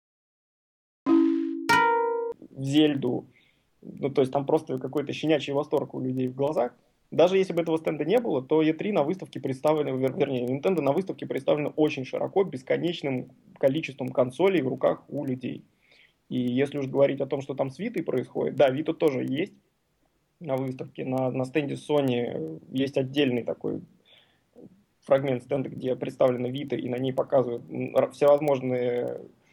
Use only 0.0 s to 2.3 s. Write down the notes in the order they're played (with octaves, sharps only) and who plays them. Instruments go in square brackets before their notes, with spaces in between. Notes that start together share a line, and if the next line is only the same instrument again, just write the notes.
[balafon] C#4 E4
[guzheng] A#4 B4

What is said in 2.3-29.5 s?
в Зельду. Ну, то есть там просто какой-то щенячий восторг у людей в глазах. Даже если бы этого стенда не было, то E3 на выставке представлено, вернее, Nintendo на выставке представлено очень широко, бесконечным количеством консолей в руках у людей. И если уж говорить о том, что там с Vita происходит, да, Vita тоже есть на выставке. На, на стенде Sony есть отдельный такой фрагмент стенда, где представлена Vita, и на ней показывают всевозможные